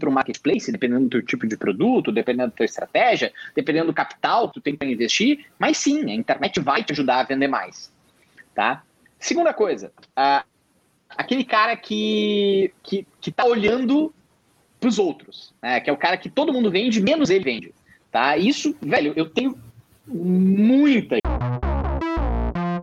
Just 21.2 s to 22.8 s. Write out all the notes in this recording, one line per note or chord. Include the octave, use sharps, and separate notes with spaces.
B1
B2
C#2
C#2
E4
A#1
F3